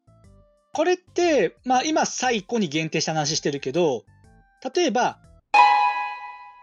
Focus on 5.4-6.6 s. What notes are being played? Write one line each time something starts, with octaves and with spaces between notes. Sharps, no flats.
G#5 A5 B5